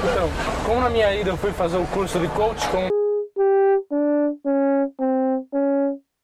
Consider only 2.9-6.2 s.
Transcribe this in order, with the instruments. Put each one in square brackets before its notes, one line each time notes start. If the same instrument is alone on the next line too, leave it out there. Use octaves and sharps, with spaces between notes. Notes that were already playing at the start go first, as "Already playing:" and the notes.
Already playing: [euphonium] G#4
G4
D4
C#4
C4
C#4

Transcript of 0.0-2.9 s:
velho. Então, como na minha ida eu fui fazer o curso de coach, como